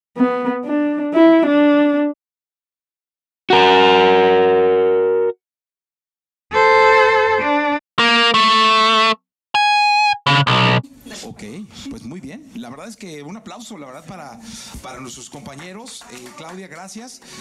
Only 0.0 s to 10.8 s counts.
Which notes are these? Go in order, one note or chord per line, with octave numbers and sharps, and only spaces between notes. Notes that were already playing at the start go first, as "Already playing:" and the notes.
B3
D4
E4
D4
F#4 A#4
A4 C5
D4
A#3
A3
G#5
C#3
B1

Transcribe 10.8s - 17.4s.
Ok, pues muy bien. La verdad es que un aplauso, la verdad, para, para nuestros compañeros. Eh, Claudia, gracias.